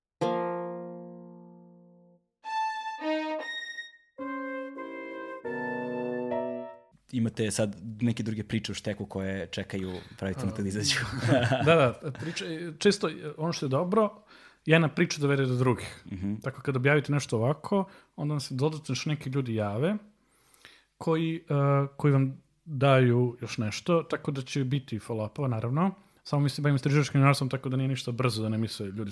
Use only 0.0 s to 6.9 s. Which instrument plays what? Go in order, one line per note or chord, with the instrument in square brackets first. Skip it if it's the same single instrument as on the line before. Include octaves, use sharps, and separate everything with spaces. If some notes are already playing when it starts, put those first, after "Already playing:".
[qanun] F3 A#3 F5
[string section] A5
D#4
A#6
[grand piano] C#4 [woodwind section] C5
[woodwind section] D#2 E4 C5
[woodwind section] F#2 D3 A5 [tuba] B2 [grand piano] A#4
[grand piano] D5 E5 A#5